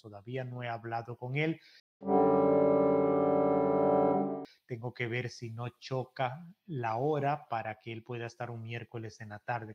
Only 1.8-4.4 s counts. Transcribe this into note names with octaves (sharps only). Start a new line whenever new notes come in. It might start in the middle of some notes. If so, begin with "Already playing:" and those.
F#2 D3 G3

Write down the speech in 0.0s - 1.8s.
Todavía no he hablado con él,